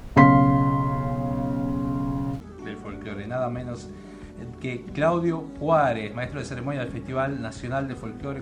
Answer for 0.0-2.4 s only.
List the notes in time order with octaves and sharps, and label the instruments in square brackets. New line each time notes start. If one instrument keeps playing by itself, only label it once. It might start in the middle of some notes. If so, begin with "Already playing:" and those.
[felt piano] B1 C#3 F5 C6 B6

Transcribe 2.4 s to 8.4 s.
del folclore, nada menos que Claudio Juárez, maestro de ceremonia del Festival Nacional de Folclore.